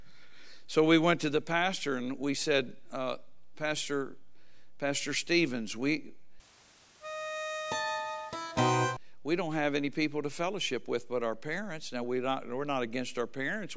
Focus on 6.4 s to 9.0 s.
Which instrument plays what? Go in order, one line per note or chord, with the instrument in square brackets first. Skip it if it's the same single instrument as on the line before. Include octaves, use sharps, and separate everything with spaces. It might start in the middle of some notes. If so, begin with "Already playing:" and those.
[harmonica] D#5
[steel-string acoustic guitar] A5
E4
[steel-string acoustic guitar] B2 D#4 [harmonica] B4 C5 G5